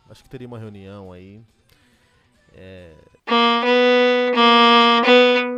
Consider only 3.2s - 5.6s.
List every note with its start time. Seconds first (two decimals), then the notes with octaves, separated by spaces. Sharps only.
3.28 A#3
3.64 B3
4.34 A#3
5.05 B3